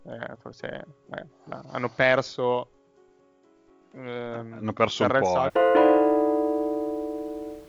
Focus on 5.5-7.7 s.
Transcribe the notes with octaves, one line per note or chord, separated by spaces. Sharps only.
E4 A4 C5 F5 C6
D#4 E4 A4 D5 F#5 B5